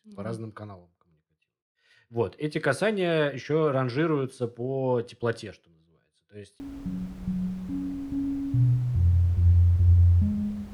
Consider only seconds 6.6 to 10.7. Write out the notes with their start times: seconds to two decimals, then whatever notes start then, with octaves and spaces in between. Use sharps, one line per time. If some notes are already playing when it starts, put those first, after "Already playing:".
Already playing: C#4
6.86 F#3
7.27 F#3
7.69 C#4
8.12 C#4
8.54 B2
8.95 F2
9.37 F2
9.79 F2
10.21 G#3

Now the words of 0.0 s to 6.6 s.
по Мгм. разным каналам коммуникативным. Вот, эти касания еще ранжируются по теплоте, что называется. То есть